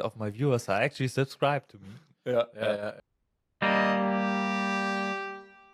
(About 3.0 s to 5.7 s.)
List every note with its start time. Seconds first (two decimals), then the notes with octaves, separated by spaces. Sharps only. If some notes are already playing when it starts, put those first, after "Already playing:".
3.62 G3 A#3 D#5
4.01 G4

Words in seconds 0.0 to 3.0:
of my viewers are actually subscribed to me. Ja, ja, ja,